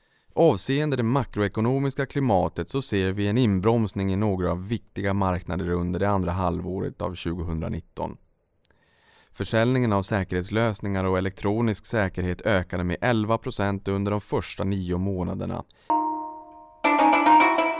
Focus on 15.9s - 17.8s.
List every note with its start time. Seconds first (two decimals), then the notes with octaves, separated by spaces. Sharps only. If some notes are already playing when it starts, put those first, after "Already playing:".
Already playing: D#4 F4
16.84 D4 E4
16.99 C#4 D#4
17.13 D4 E4
17.26 D#4 F4
17.40 E4 F#4
17.58 E4